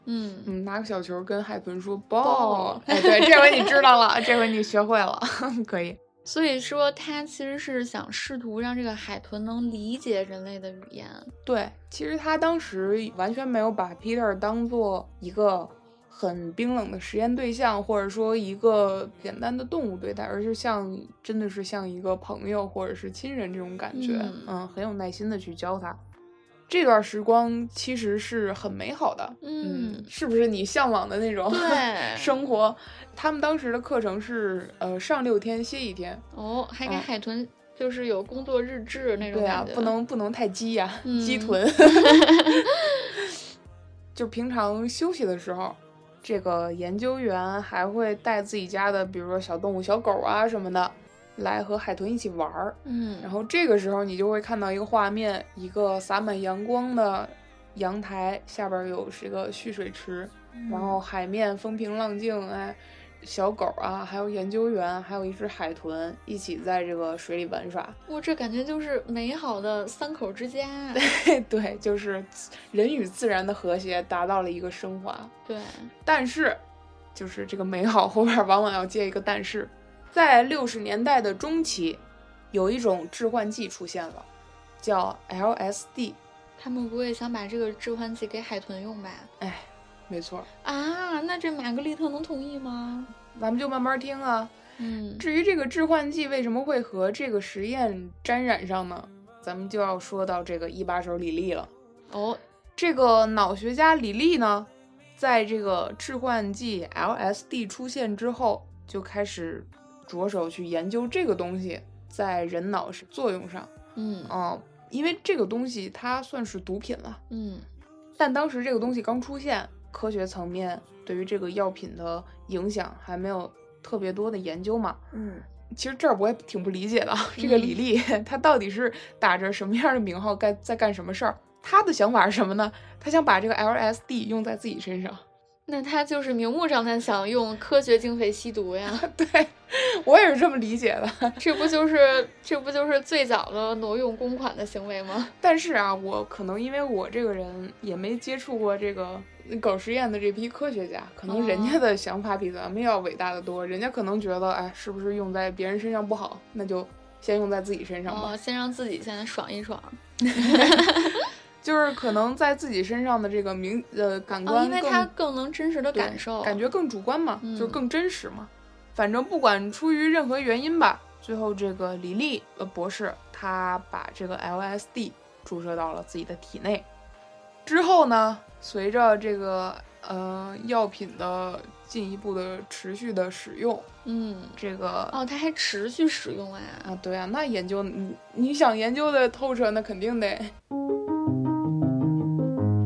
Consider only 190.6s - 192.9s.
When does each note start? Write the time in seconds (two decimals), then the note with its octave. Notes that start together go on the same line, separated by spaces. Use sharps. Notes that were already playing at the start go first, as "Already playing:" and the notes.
190.71 C#4
190.89 G#4
191.08 D#4
191.27 C3
191.45 D#4
191.64 D#3
191.82 C3
192.01 D#3
192.20 D#3
192.39 C4
192.57 G#2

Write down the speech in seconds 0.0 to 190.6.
嗯嗯，拿个小球跟海豚说 ball。哎，对，这回你知道了，这回你学会了，可以。所以说，他其实是想试图让这个海豚能理解人类的语言。对，其实他当时完全没有把 Peter 当做一个 很冰冷的实验对象，或者说一个简单的动物对待，而是像真的是像一个朋友或者是亲人这种感觉。嗯，很有耐心的去教他。这段时光其实是很美好的，嗯，是不是你向往的那种生活？他们当时的课程是，呃，上六天歇一天。哦，还给海豚就是有工作日志那种感觉，不能不能太鸡呀，鸡豚。就平常休息的时候，这个研究员还会带自己家的，比如说小动物、小狗啊什么的。来和海豚一起玩儿，嗯，然后这个时候你就会看到一个画面，一个洒满阳光的阳台下边有是一个蓄水池，然后海面风平浪静，哎，小狗啊，还有研究员，还有一只海豚一起在这个水里玩耍。哇，这感觉就是美好的三口之家。对，就是人与自然的和谐达到了一个升华。对，但是，就是这个美好后边往往要接一个但是，在六十年代的中期，有一种致幻剂出现了，叫 LSD。他们不会想把这个致幻剂给海豚用吧？哎，没错，啊，那这玛格丽特能同意吗？咱们就慢慢听啊。嗯，至于这个致幻剂为什么会和这个实验沾染上呢？咱们就要说到这个一把手李丽了。哦，这个脑学家李丽呢，在这个致幻剂 LSD 出现之后，就开始 着手去研究这个东西在人脑是作用上。嗯哦、因为这个东西它算是毒品了，嗯但当时这个东西刚出现，科学层面对于这个药品的影响还没有特别多的研究嘛。嗯，其实这儿我也挺不理解的，这个李丽 她到底是打着什么样的名号干在干什么事儿？她的想法是什么呢？她想把这个 LSD 用在自己身上。那他就是明目张胆想用科学经费吸毒呀？对我也是这么理解的。这不就是这不就是最早的挪用公款的行为吗？但是啊，我可能因为我这个人也没接触过这个搞实验的这批科学家，可能人家的想法比咱们要伟大的多。人家可能觉得，哎，是不是用在别人身上不好，那就先用在自己身上吧。哦，先让自己先爽一爽。就是可能在自己身上的这个明呃感哦，官更、因为他更能真实的感受，感觉更主观嘛，嗯就是更真实嘛。反正不管出于任何原因吧，最后这个李丽呃博士他把这个 LSD 注射到了自己的体内。之后呢，随着这个呃药品的进一步的持续的使用，嗯，这个哦，他还持续使用啊？啊对啊，那研究你你想研究的透彻，那肯定得